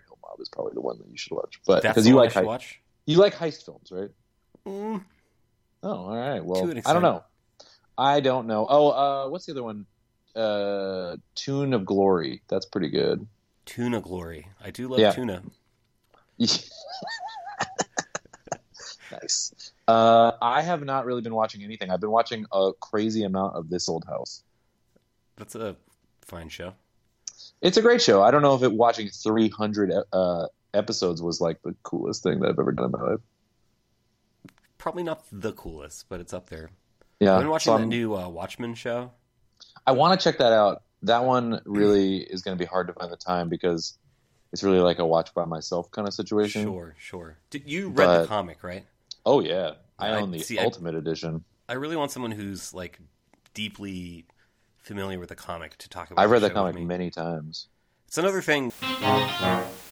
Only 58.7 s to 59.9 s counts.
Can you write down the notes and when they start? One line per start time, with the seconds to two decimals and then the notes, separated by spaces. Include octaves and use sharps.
58.83 C4
59.02 G#2 C3 C#4
59.15 D#4
59.28 F4
59.40 F#2 A#2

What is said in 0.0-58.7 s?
Hill Mob is probably the one that you should watch, but because you like heist, watch. you like heist films, right? Mm, Oh, all right. Well, I don't know. I don't know. Oh, uh, what's the other one? Uh, Tune of Glory. That's pretty good. tuna glory. I do love Yeah. tuna. nice. Uh, I have not really been watching anything. I've been watching a crazy amount of This Old House. That's a fine show. It's a great show. I don't know if it watching 300 uh, episodes was like the coolest thing that I've ever done in my life. Probably not the coolest, but it's up there. Yeah, I've been watching so I'm- new uh, Watchmen show. I want to check that out. That one really is going to be hard to find the time because it's really like a watch by myself kind of situation. Sure, sure. Did you read But- the comic, right? Oh yeah, I I- own the see, I- Ultimate Edition. I really want someone who's like deeply familiar with the comic to talk about. I've read the comic many times. It's another thing